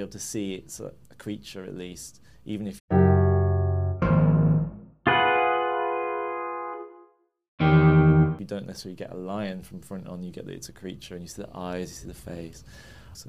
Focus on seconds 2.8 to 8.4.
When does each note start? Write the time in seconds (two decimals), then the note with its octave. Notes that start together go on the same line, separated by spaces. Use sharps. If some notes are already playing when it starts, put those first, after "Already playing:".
2.90 F#2 C#3 E4 G4 G5
4.02 G#1 A#2 F3
5.07 F4 G#4 B4 F#5
7.60 E2 D#3 G4